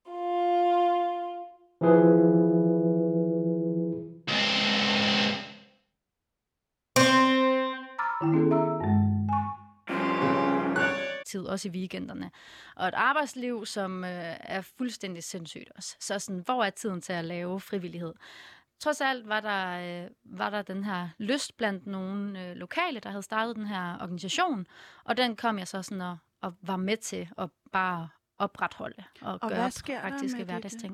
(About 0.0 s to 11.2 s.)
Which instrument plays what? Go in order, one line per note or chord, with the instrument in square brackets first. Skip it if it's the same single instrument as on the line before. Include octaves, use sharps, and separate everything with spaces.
[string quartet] F4
[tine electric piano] E3 F3 E4 G#4 B4
[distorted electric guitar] C#2 C4
[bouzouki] C4
[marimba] A#5 B5 D6 E6 F6 A6
D#3 E4 G5
B3 C#4 G#4 A4
E5 A#5 E6
G2 G#3
G#5 C#6
[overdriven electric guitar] G2 F3 [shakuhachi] C#4 [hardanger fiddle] G4 C6
[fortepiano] C#3
[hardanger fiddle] C#5 D5 [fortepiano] F#6